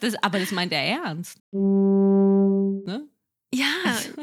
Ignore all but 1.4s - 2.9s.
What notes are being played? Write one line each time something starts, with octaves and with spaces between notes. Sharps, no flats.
G3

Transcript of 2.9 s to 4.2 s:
ne? ja,